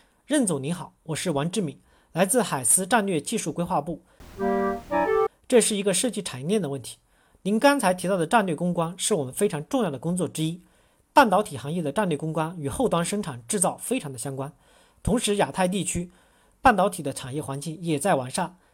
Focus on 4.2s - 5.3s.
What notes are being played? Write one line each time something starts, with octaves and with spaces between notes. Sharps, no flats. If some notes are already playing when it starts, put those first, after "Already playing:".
G3 A#3 G4
F#3 D4 E4 D5 G#5 A#5
G4 A4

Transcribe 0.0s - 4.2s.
任总您好，我是王志敏，来自海思战略技术规划部。